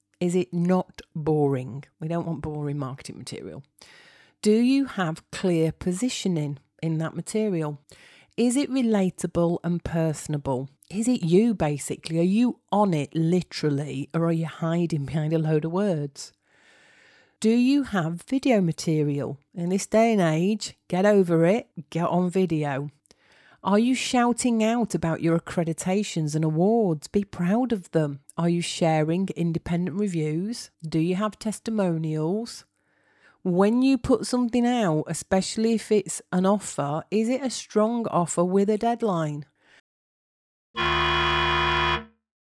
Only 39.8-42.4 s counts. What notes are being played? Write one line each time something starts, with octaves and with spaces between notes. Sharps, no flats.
D2 D#3 F4 B5 C#6